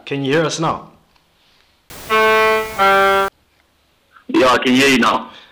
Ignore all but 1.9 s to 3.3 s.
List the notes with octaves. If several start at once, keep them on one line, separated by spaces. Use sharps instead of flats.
A3
G3